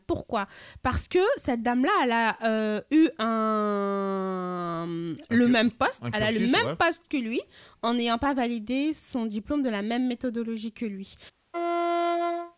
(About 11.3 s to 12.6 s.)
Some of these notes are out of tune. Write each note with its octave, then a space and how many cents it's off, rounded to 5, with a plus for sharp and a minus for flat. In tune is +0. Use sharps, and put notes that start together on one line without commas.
F4 -30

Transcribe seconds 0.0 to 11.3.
Pourquoi? Parce que cette dame-là, elle a euh, eu un le même poste, elle a le même ouais. poste que lui, en n'ayant pas validé son diplôme de la même méthodologie que lui.